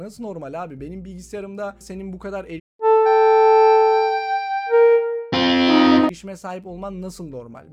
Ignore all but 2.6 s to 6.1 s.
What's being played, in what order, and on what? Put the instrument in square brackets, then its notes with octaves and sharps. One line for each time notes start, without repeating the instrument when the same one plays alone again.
[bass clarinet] A4
[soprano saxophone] G5
[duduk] A#4
[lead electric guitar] C4 F4
[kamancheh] D#4